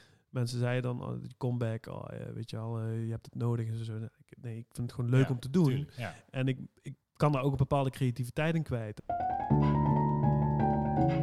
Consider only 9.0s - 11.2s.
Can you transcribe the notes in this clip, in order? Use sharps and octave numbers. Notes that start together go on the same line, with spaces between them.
F5
F#5
G5
G#5
D2 D3 A5
B5
A#5
D2 D3 A5
A#5
D2 D3 G#5
A5
D2 D3 G5
G5
G5
C#3 E3 F#5